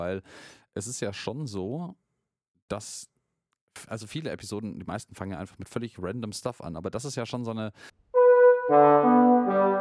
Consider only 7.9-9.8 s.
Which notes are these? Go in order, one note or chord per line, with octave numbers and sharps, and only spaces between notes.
B4
D3
B3
G3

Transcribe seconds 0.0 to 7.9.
Weil es ist ja schon so, dass also viele Episoden, die meisten fangen ja einfach mit völlig random Stuff an, aber das ist ja schon so eine,